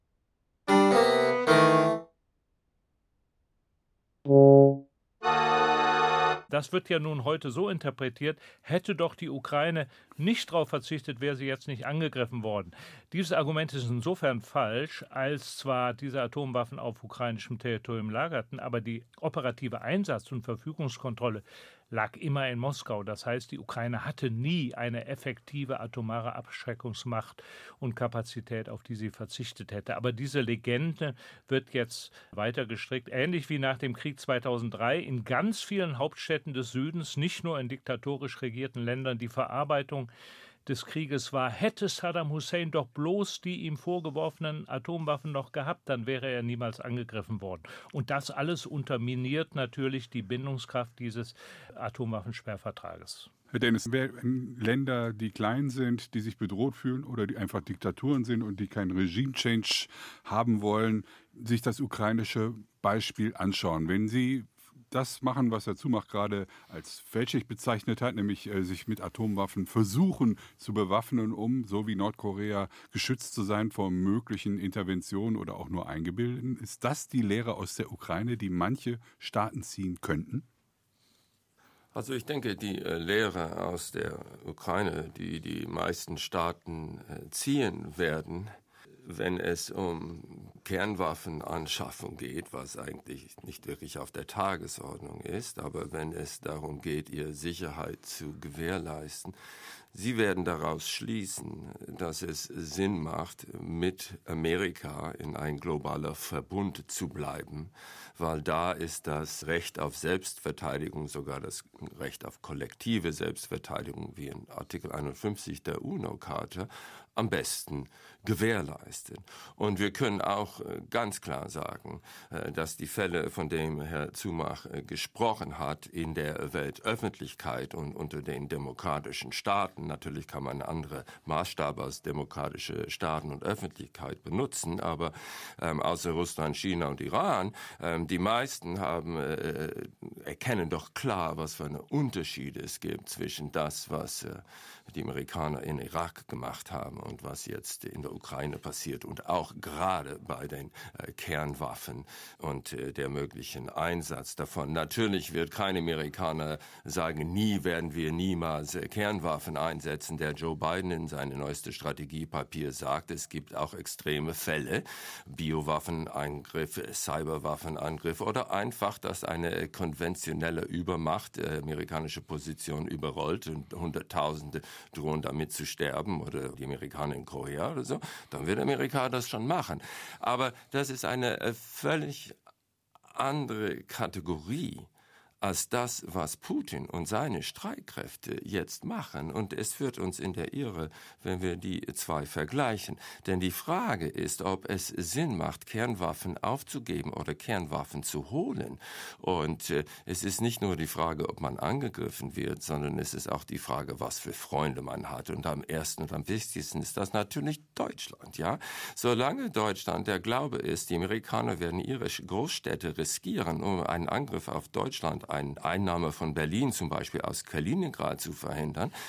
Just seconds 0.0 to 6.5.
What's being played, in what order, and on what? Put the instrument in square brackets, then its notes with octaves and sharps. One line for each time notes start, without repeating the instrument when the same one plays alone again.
[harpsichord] G3 [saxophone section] D4
[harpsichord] C3 A#3 [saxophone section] B3
[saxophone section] D#3 [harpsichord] E3 A3
[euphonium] C#3
[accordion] D#2 A#3 F#4 A4 D#6 F#6